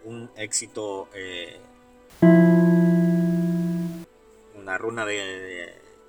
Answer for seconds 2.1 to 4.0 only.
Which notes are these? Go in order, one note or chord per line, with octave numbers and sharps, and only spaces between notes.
F3 E4